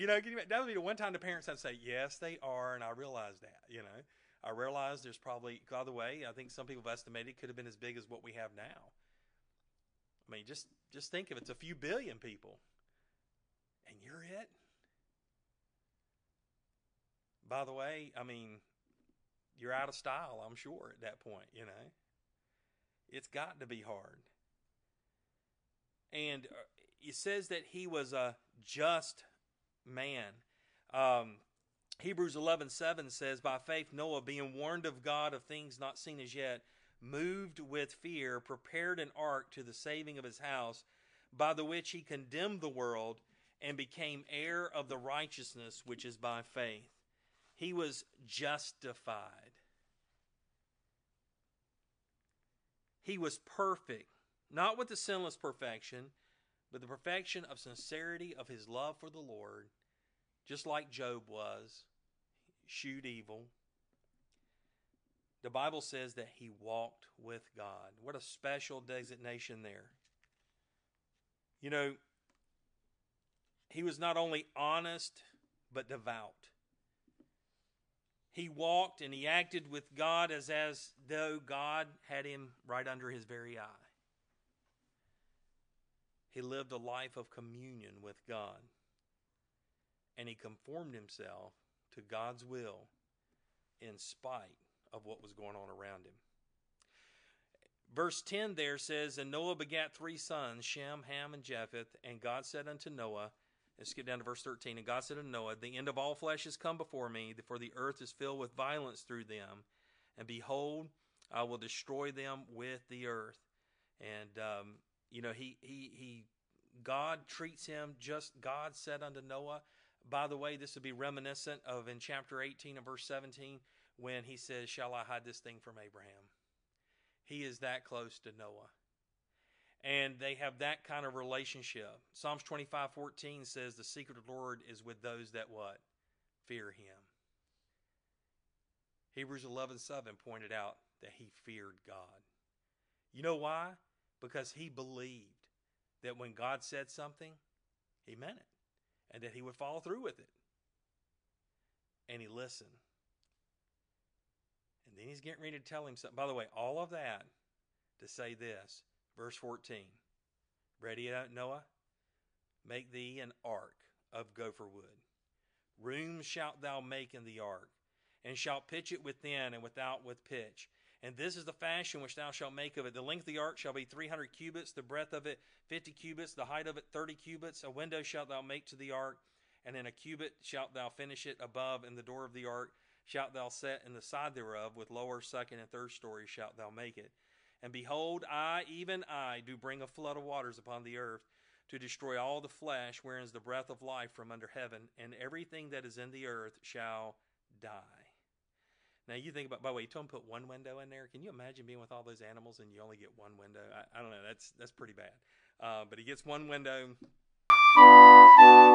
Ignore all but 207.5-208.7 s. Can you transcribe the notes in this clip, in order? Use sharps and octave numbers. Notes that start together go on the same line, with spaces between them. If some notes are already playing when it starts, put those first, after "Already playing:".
Already playing: D6
B3 D4 F4 B5
B3 D4 F#4 A5